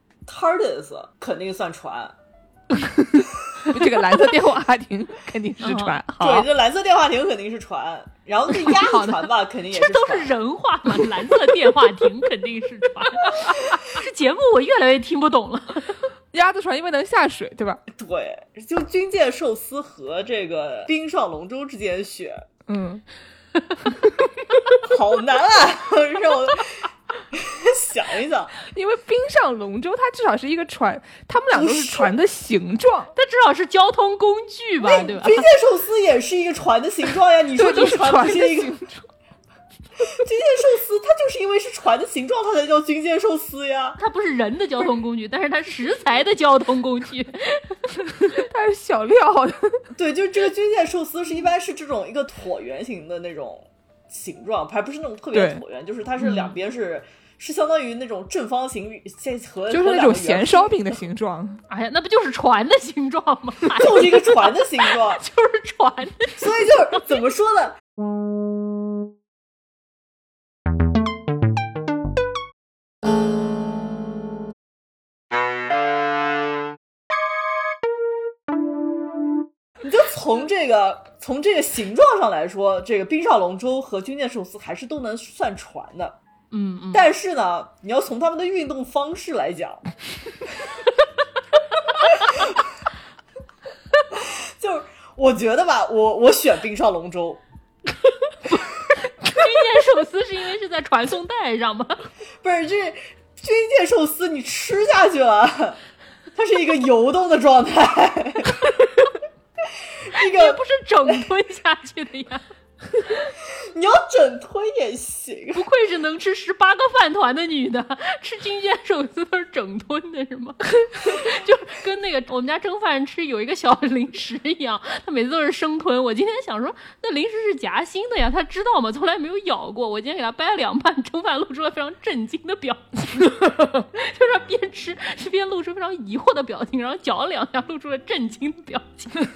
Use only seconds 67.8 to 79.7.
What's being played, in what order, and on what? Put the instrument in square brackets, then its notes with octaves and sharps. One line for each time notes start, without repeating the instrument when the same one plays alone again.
[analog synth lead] G#3
[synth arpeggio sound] E2
E2
A3
C6
D3
A2
G5
D#3
D4
G1
B4
C#6
[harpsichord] A1 G#3 A3
[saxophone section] B2
[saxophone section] D3 [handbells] F5
[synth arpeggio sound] D#5 C6 D6 D#6 G#6 C#7
A#4
D4 E4